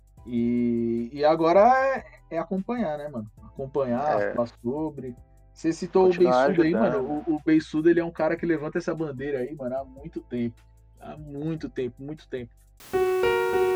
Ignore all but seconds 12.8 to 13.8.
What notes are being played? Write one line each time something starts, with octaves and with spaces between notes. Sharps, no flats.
F#4
A#4
F#4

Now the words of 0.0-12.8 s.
E, e agora é, é acompanhar, né, mano? Acompanhar, É. falar sobre. Você citou Continuar o Beisudo aí, mano. O, o Beisudo, ele é um cara que levanta essa bandeira aí, mano, há muito tempo. Há muito tempo, muito tempo.